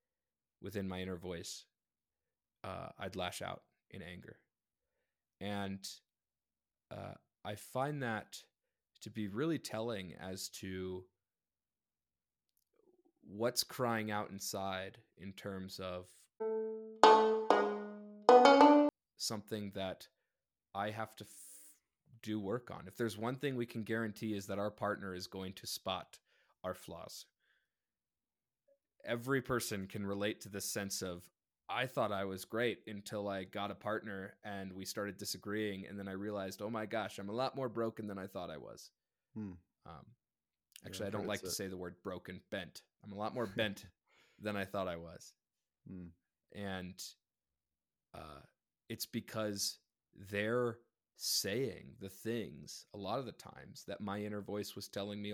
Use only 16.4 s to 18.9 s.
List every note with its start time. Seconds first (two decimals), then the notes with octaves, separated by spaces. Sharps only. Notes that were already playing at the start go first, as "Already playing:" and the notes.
Already playing: A3
17.03 A3
17.50 G#3
18.29 B3
18.45 C#4
18.61 D4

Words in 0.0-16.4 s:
within my inner voice, uh, I'd lash out in anger. And uh, I find that to be really telling as to what's crying out inside in terms of